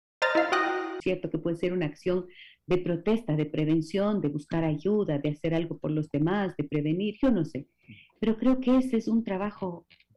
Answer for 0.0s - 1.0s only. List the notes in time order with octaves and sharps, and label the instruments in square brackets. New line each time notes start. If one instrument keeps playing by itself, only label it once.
[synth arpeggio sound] C5 D#5 A#5 F6 A6
E4 F5
F#4 G5 D#6 F#6 A#6